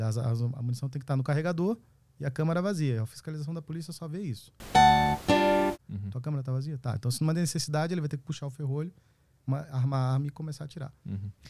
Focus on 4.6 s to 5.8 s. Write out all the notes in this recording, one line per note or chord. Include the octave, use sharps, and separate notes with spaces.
D2 F#5 A5
G3 D4 F4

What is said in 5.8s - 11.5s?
Uhum. Tua câmara tá vazia? Tá. Então se numa necessidade, ele vai ter que puxar o ferrolho, uma, armar a arma e começar a atirar. Uhum.